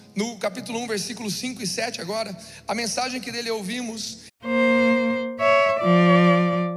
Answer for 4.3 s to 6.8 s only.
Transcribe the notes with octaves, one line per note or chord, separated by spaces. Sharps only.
A#3 C5
C#5 E5
F3 D5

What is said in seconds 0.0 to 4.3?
no capítulo 1, versículos 5 e 7 agora, a mensagem que dele ouvimos